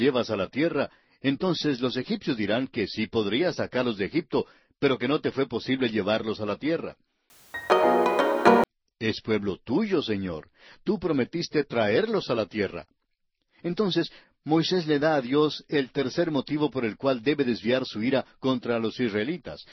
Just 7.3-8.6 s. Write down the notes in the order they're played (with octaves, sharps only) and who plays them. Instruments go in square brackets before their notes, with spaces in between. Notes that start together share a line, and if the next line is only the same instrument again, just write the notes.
[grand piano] A#6
[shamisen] F#3 A#4 D#5
[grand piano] B3 F4 G#4
[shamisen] B4
C#4 D#4
[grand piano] G3 F#4 [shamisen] A#3 A#4 B4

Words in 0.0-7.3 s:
llevas a la tierra, entonces los egipcios dirán que sí podrías sacarlos de Egipto, pero que no te fue posible llevarlos a la tierra.